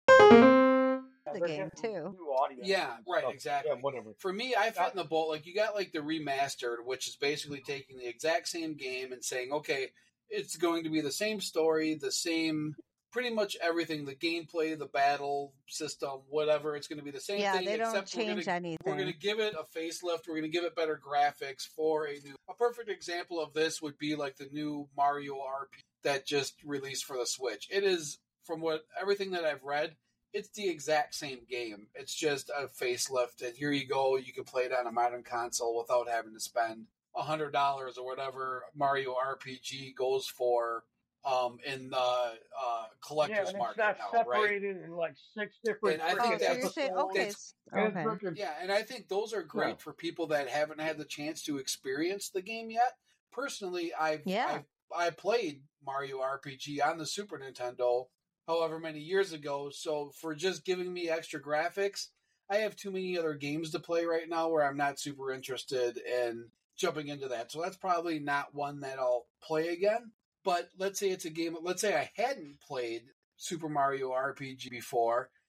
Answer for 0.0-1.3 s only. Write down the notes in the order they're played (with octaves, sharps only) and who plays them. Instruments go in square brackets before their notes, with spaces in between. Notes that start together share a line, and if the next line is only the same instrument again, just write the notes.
[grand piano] C5
G#4
A#3
C4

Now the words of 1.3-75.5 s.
yeah, the game, too. Yeah, right, stuff. exactly. Yeah, whatever. for me, I fit in the boat. Like you got like the remastered, which is basically taking the exact same game and saying, okay, it's going to be the same story, the same, pretty much everything, the gameplay, the battle system, whatever. It's going to be the same yeah, thing. they don't except we're change gonna, anything. we're going to give it a facelift. We're going to give it better graphics for a new. A perfect example of this would be like the new Mario RP that just released for the Switch. It is from what everything that I've read, it's the exact same game. It's just a facelift, and here you go. You can play it on a modern console without having to spend a hundred dollars or whatever Mario RPG goes for um, in the uh, Yeah, collector's and it's market not now, right? separated in like six different. And I think so freaking that's- you're saying, okay. that's- s- And it's okay. freaking- Yeah, and I think those are great Yeah. for people that haven't had the chance to experience the game yet. Personally, I've Yeah. I've, I played Mario RPG on the Super Nintendo, however many years ago. So for just giving me extra graphics, I have too many other games to play right now where I'm not super interested in jumping into that. So that's probably not one that I'll play again. But let's say it's a game. Let's say I hadn't played Super Mario RPG before,